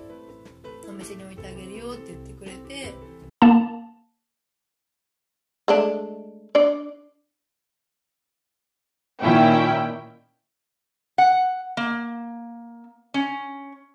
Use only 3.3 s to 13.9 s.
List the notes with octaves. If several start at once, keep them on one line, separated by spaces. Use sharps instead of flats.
A#3 A5
G#3 A3 D4
D4 D5
A#2 D#3 C#4 E4 G5
F#5
A#3
C#4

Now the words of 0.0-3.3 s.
お店に置いてあげるよって言ってくれてで